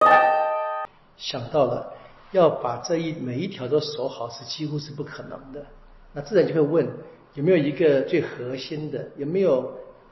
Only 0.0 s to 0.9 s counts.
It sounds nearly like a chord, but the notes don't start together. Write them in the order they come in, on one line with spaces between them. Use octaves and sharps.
D#5 A5 G5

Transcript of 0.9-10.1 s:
想到了，要把这一每一条都守好，是几乎是不可能的。那自然就会问，有没有一个最核心的？有没有？